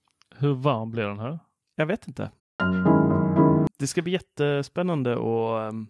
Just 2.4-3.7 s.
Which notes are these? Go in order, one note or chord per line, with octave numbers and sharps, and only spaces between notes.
F#2 F6
D#3 G#3 C#4 E4
F#2
D#3 G#3 C#4 E4